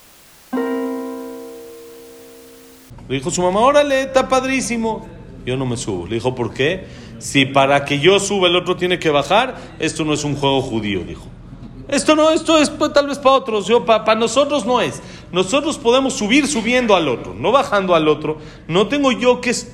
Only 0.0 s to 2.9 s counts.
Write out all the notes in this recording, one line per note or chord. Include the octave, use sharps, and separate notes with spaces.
C4 E4 A#4